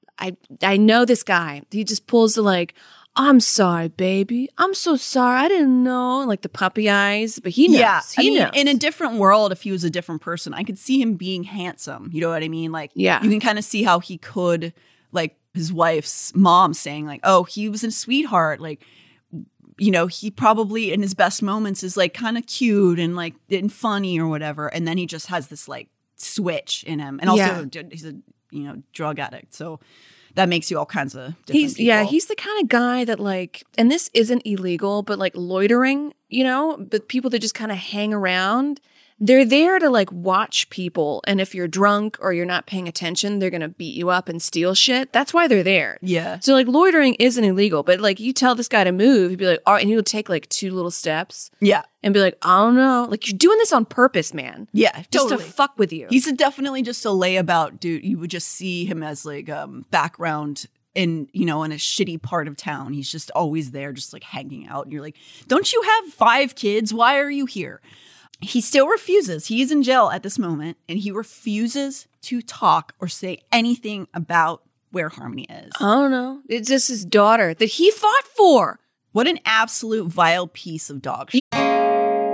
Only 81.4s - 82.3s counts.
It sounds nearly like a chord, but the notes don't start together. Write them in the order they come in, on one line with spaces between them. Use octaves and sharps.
A#3 C#4 G#3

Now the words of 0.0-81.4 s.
I I know this guy. He just pulls the like, I'm sorry, baby. I'm so sorry. I didn't know. Like the puppy eyes, but he knows. Yeah, I he mean, knows. in a different world, if he was a different person, I could see him being handsome. You know what I mean? Like, Yeah. you can kind of see how he could, like, his wife's mom saying, like, "Oh, he was a sweetheart." Like, you know, he probably in his best moments is like kind of cute and like and funny or whatever, and then he just has this like switch in him, and also Yeah. he's a you know drug addict, so that makes you all kinds of different He's yeah, he's the kind of guy that like, and this isn't illegal, but like loitering, you know, but people that just kind of hang around, they're there to like watch people, and if you're drunk or you're not paying attention, they're gonna beat you up and steal shit. That's why they're there. yeah. So like loitering isn't illegal, but like you tell this guy to move, he'd be like, all right, and he'll take like two little steps Yeah, and be like, I don't know, like you're doing this on purpose, man, yeah, just totally. to fuck with you. He's definitely just a layabout dude. You would just see him as like um background in you know in a shitty part of town. He's just always there, just like hanging out. And you're like, don't you have five kids? Why are you here? He still refuses. He is in jail at this moment, and he refuses to talk or say anything about where Harmony is. I don't know. It's just his daughter that he fought for. what an absolute vile piece of dog shit.